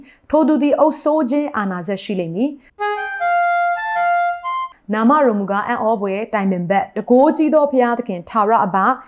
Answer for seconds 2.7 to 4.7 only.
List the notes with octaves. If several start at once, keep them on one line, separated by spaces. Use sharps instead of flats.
G#4
G5
F5
A5
F5
C6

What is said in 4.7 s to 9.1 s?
နာမတော်မူကားအံ့ဩဖွယ်တိုင်ပင်ဘက်တကိုးကြီးသောဘုရားသခင်ထာဝရအဘ